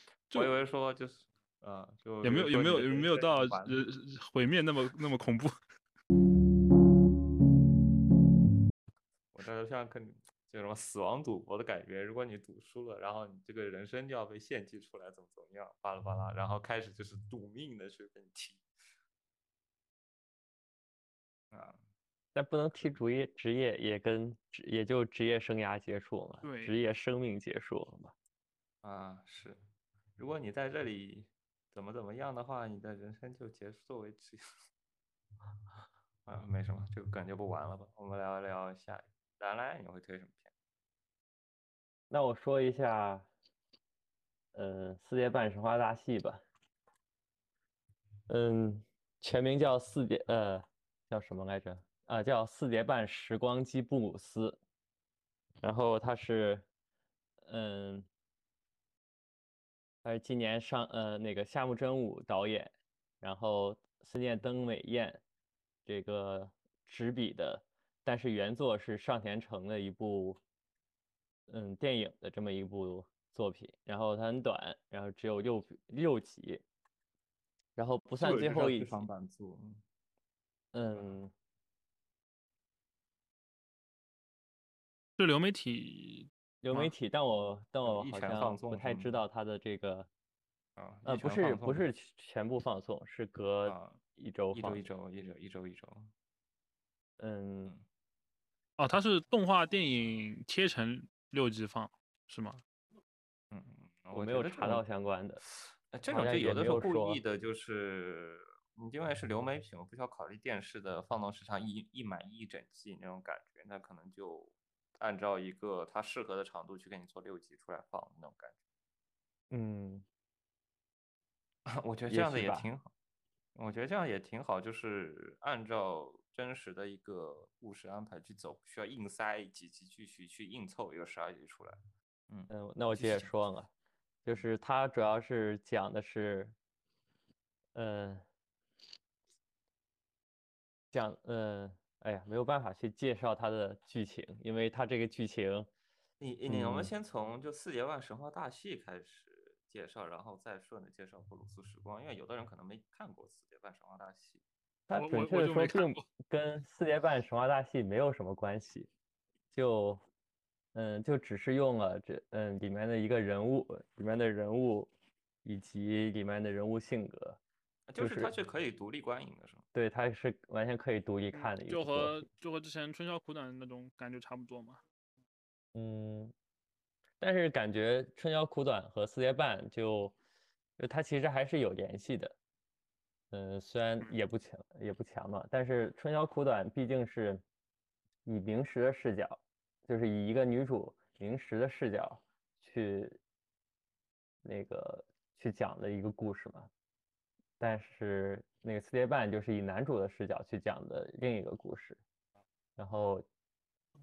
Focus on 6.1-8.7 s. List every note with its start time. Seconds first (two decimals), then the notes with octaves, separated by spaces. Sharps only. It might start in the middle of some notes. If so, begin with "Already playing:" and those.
Already playing: D2 D3 F#3 C#4 F4
6.36 D2
6.71 D3 F#3 C#4 F4
7.06 D2
7.40 C#3 F3 A3 C#4
7.75 D2
8.10 C#3 F3 A3 C#4
8.45 G#2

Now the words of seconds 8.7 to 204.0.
我这像跟就什么死亡赌博的感觉。如果你赌输了，然后你这个人生就要被献祭出来，怎么怎么样，巴拉巴拉，然后开始就是赌命的去跟你踢。啊，但不能踢职业，职业也跟职也就职业生涯结束了嘛，对职业生命结束了嘛。啊，是，如果你在这里怎么怎么样的话，你的人生就结束为止。啊，没什么，这个梗就不玩了吧。我们聊一聊下一个。兰兰，你会推什么片？那我说一下，呃，四叠半神话大戏吧。嗯，全名叫四叠，呃，叫什么来着？啊，叫四叠半时光机布鲁斯。然后它是，嗯，他是今年上，呃，那个夏目真武导演，然后思念登美彦这个执笔的，但是原作是上田诚的一部。嗯，电影的这么一部作品，然后它很短，然后只有六六集，然后不算最后一集，长版作。嗯，是流媒体吗流媒体，但我但我好像不太知道它的这个，啊，呃，不是不是全部放送，是隔啊一周放一周一，周一周一周一周。嗯，哦，它是动画电影切成六集放是吗？嗯，我没有查到相关的，呃这种就有的时候故意的，就是你因为是流媒体，我不需要考虑电视的放送时长一一买一整季那种感觉，那可能就按照一个它适合的长度去给你做六集出来放那种感觉嗯，我觉得这样的也挺好，我觉得这样也挺好，就是按照真实的一个故事安排去走，不需要硬塞几集继续去硬凑一个十二集出来。嗯嗯，那我接着说了，就是它主要是讲的是，嗯，讲，嗯，哎呀，没有办法去介绍它的剧情，因为它这个剧情，你你我们嗯先从就四节半神话大戏开始介绍，然后再顺着介绍布鲁斯时光，因为有的人可能没看过四节半神话大戏。它我准确的说跟四节半神话大戏没有什么关系，就，嗯，就只是用了这，嗯，里面的一个人物，里面的人物，以及里面的人物性格，就是它是是可以独立观影的，是吗？对，它是完全可以独立看的一就和。就和之前春宵苦短那种感觉差不多嘛。嗯，但是感觉春宵苦短和四叠半就，就它其实还是有联系的。嗯，虽然也不强也不强嘛，但是春宵苦短毕竟是以明石的视角，就是以一个女主明石的视角去那个去讲的一个故事嘛。但是那个四叠半就是以男主的视角去讲的另一个故事。然后，